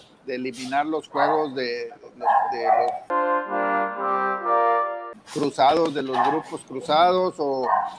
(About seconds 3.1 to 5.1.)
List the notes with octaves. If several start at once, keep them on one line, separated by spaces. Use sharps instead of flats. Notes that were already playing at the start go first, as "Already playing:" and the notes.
Already playing: D4 F4 C5
G3 A#3 D4 F4
G3 C4 G4
F4 A#4 D5 F5